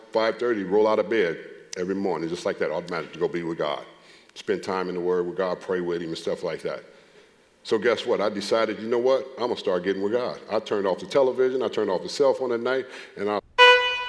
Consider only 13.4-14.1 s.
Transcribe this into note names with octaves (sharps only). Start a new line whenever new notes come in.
B4